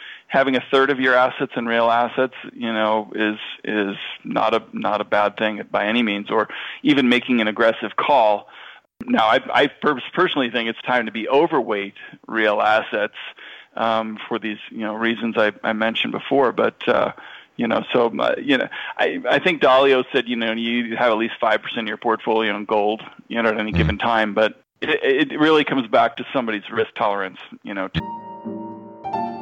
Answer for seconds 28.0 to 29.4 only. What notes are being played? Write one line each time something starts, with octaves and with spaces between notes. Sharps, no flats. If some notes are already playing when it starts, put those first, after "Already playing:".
Already playing: A2 G3 A#5
A2 G3
G5
A#2 G3 F5 A5